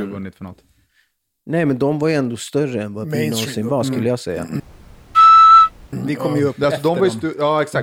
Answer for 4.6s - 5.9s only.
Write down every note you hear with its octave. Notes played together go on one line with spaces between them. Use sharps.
E6